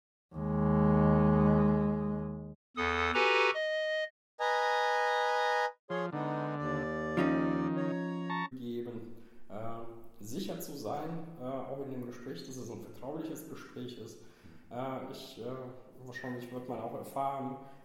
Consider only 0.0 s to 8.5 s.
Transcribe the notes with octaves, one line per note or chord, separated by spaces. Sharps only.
D#2 G#3
E2 A4 D#6
F#4 G4 A4 B4 G#5 A#5
D#5
B4 D#5 G#5 A#5
F3 G#4 C#5 C6
D3 G#3 B3 D#4
D#2 D5
D#3 F3 C#4 D#4
C#5 A#5
A5 A#5 C#6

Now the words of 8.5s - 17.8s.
geben, äh, sicher zu sein, äh, auch in dem Gespräch, dass es ein vertrauliches Gespräch ist. Äh, ich, wahrscheinlich wird man auch erfahren,